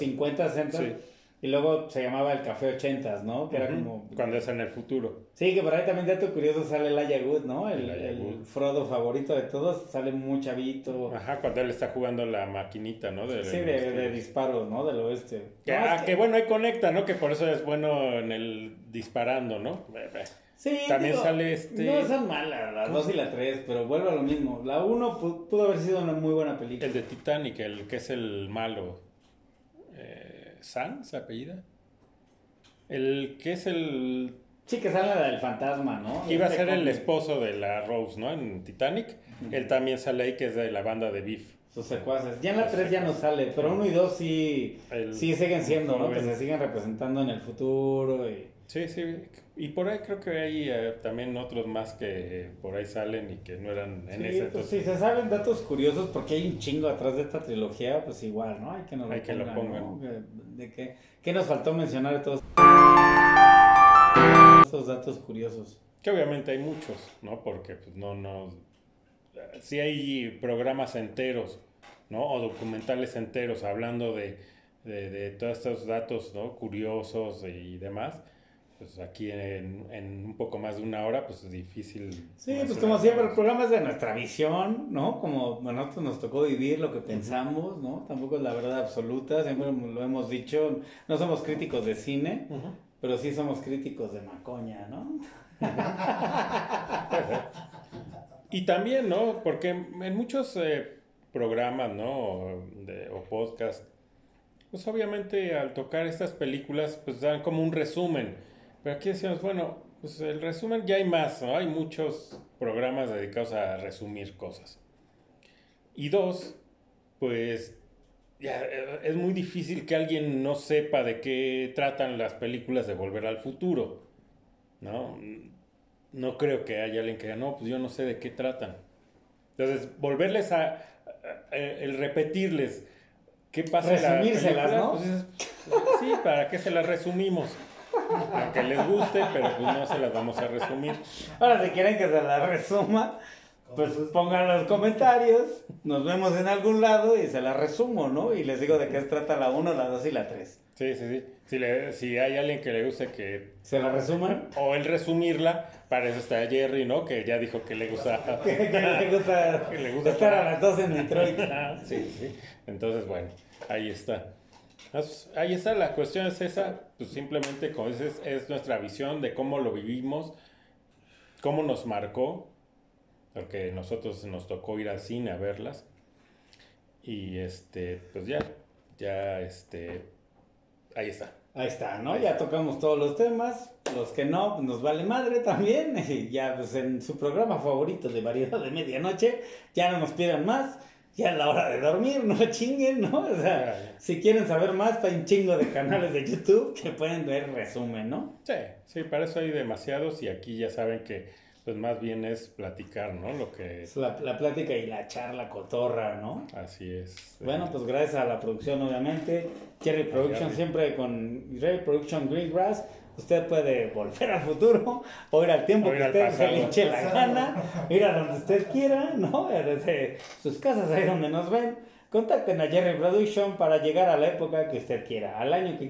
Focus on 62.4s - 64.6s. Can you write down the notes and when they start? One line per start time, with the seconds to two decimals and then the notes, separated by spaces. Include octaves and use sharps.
62.57 D2 D3 F3 D6
62.78 C6
62.97 A5
63.17 A5
63.36 G5
63.76 D6
63.95 E6
64.15 C2 C3 E3 E6
64.35 D6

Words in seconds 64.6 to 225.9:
estos datos curiosos? Que obviamente hay muchos, ¿no? Porque pues no, no... Sí hay programas enteros, ¿no? O documentales enteros hablando de, de, de todos estos datos, ¿no? Curiosos y demás. Pues aquí en, en un poco más de una hora, pues es difícil. Sí, pues como siempre, el programa es de nuestra visión, ¿no? Como a nosotros nos tocó vivir lo que pensamos, ¿no? Tampoco es la verdad absoluta, siempre lo hemos dicho, no somos críticos de cine, pero sí somos críticos de Macoña, ¿no? Y también, ¿no? Porque en muchos eh, programas, ¿no? O, de, o podcast, pues obviamente al tocar estas películas, pues dan como un resumen. Pero aquí decíamos, bueno, pues el resumen ya hay más, ¿no? Hay muchos programas dedicados a resumir cosas. Y dos, pues ya eh, es muy difícil que alguien no sepa de qué tratan las películas de Volver al Futuro, ¿no? No creo que haya alguien que diga, no, pues yo no sé de qué tratan. Entonces, volverles a, a- a- el repetirles qué pasa en la Resumírselas, película, ¿no? pues es- sí, ¿para qué se las resumimos? Para que les guste, pero pues no se las vamos a resumir. Ahora, si quieren que se la resuma, pues pongan los comentarios, nos vemos en algún lado y se la resumo, ¿no? Y les digo de qué se trata la 1, la 2 y la 3. Sí, sí, sí. Si, le- si hay alguien que le guste que... ¿Se la resuman? O el resumirla, para eso está Jerry, ¿no? Que ya dijo que le gusta... que le gusta, Que le gusta estar a para- las 2 en Detroit. Sí, sí. Entonces, bueno, ahí está. Pues, Ahí está, la cuestión es esa, pues simplemente, como dices, es nuestra visión de cómo lo vivimos, cómo nos marcó, porque nosotros nos tocó ir al cine a verlas. Y este, pues ya, ya, este, ahí está. Ahí está, ¿no? Ya tocamos todos los temas. Los que no, pues nos vale madre también. Ya, pues en su programa favorito de variedad de medianoche, ya no nos pidan más. Ya es la hora de dormir, no chinguen, ¿no? O sea, si quieren saber más, hay un chingo de canales de YouTube que pueden ver resumen, ¿no? Sí, sí, para eso hay demasiados y aquí ya saben que, pues más bien es platicar, ¿no? Lo que, Es la, la plática y la charla cotorra, ¿no? así es. Bueno, pues gracias a la producción, obviamente. Jerry Production, siempre con Jerry Production Greengrass. Usted puede volver al futuro o ir al tiempo O que al usted se le eche la gana, ir a donde usted quiera, ¿no? Desde sus casas, ahí donde nos ven. Contacten a Jerry Production para llegar a la época que usted quiera, al año que